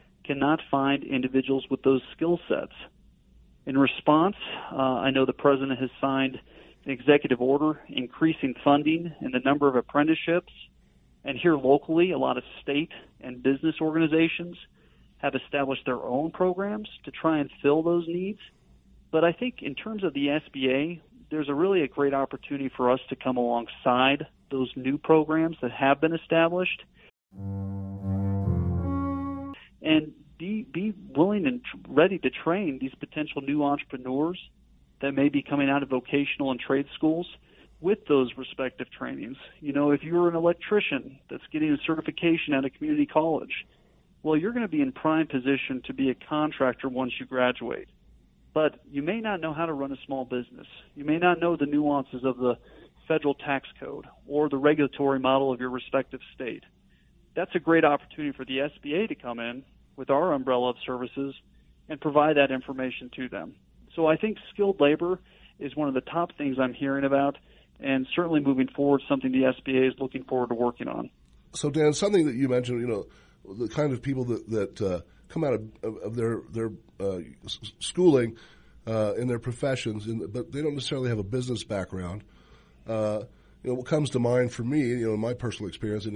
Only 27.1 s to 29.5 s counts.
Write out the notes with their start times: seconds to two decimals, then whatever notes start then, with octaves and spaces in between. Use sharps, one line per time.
27.34 G2
27.99 G2
28.42 F2 C3
28.81 C#4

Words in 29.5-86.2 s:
and be be willing and ready to train these potential new entrepreneurs that may be coming out of vocational and trade schools with those respective trainings. You know, if you're an electrician that's getting a certification at a community college, well, you're going to be in prime position to be a contractor once you graduate. But you may not know how to run a small business. You may not know the nuances of the federal tax code or the regulatory model of your respective state. That's a great opportunity for the SBA to come in with our umbrella of services and provide that information to them. So I think skilled labor is one of the top things I'm hearing about, and certainly moving forward, something the SBA is looking forward to working on. So, Dan, something that you mentioned, you know, the kind of people that that uh, come out of, of their their uh, schooling uh, in their professions, in, but they don't necessarily have a business background. Uh, you know, what comes to mind for me, you know, in my personal experience in